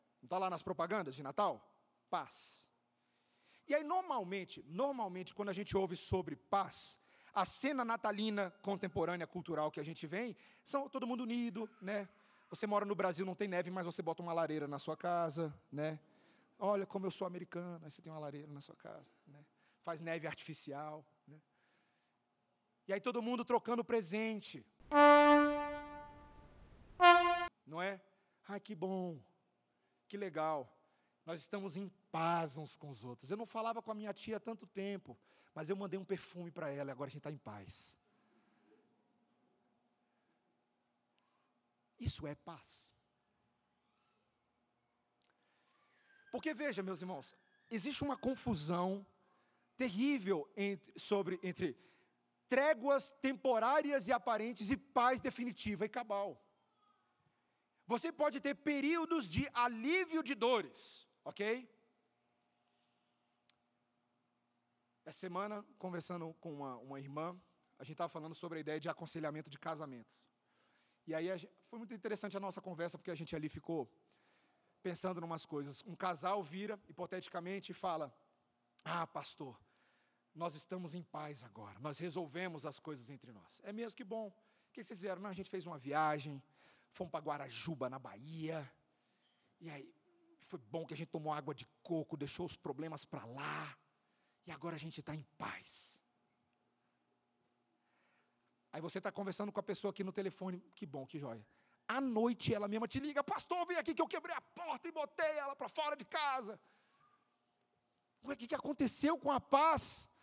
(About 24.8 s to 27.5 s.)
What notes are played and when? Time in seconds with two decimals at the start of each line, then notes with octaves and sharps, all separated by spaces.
24.93 D4
27.02 F4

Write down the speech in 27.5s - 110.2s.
não é? Ai, que bom, que legal. Nós estamos em paz uns com os outros. Eu não falava com a minha tia há tanto tempo, mas eu mandei um perfume para ela e agora a gente está em paz. Isso é paz. Porque veja, meus irmãos, existe uma confusão terrível entre, sobre, entre tréguas temporárias e aparentes e paz definitiva e cabal. Você pode ter períodos de alívio de dores, ok? Essa semana, conversando com uma, uma irmã, a gente estava falando sobre a ideia de aconselhamento de casamentos. E aí gente, foi muito interessante a nossa conversa, porque a gente ali ficou pensando em umas coisas. Um casal vira, hipoteticamente, e fala: Ah, pastor, nós estamos em paz agora, nós resolvemos as coisas entre nós. É mesmo que bom. O que vocês fizeram? Não, a gente fez uma viagem, fomos para Guarajuba, na Bahia. E aí, foi bom que a gente tomou água de coco, deixou os problemas para lá. E agora a gente está em paz. Aí você está conversando com a pessoa aqui no telefone, que bom, que joia. À noite ela mesma te liga, pastor, vem aqui que eu quebrei a porta e botei ela para fora de casa. O que, que aconteceu com a paz?